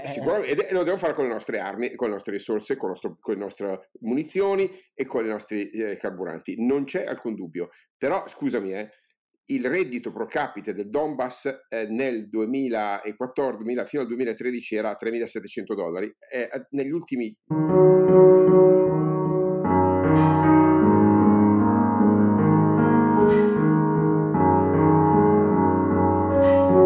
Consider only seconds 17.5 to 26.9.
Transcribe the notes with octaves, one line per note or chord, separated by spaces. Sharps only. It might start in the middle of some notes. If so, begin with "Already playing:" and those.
Already playing: D#3 F#3
F#3
F#3
F#3
D#3
F#3
F#2
D#3
D#4
G#2
G#2
A#3
G#2
D#3
A#3
G#3
D#3
D#3
F#2
D#3
G#3
F#2
F#2
C#4
F#3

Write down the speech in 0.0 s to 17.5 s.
eh, sicuramente, e lo devono fare con le nostre armi, con le nostre risorse, con, nostro, con le nostre munizioni e con i nostri eh, carburanti. Non c'è alcun dubbio. Però, scusami, eh, il reddito pro capite del Donbass eh, nel 2014 fino al 2013 era 3.700 dollari, eh, negli ultimi,